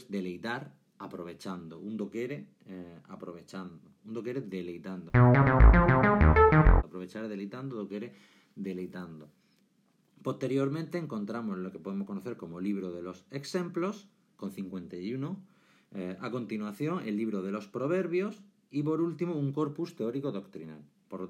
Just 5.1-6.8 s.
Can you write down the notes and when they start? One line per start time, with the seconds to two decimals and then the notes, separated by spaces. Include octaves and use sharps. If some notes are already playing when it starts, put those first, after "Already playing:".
5.14 B2
5.34 C#3
5.47 C3
5.60 A1
5.73 F3
5.88 C3
6.03 G#3
6.21 D#2
6.36 A4
6.52 D#3
6.65 F1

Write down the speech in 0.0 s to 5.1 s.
es deleitar aprovechando, un doquere eh, aprovechando, un doquere deleitando,